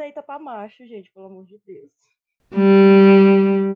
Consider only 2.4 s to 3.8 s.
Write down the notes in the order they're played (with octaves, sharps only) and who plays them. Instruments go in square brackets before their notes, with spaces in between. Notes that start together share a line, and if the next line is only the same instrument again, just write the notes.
[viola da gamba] G3